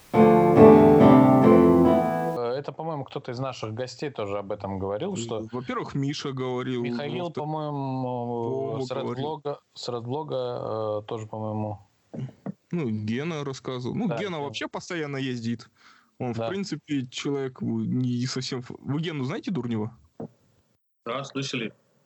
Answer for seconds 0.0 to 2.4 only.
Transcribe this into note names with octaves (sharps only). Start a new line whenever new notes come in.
D2 D3 F3
E2 D3 A3 D4 G4
D2 C3 G3 D4 G4
F2 E3 A3 C4
E3 B3 E4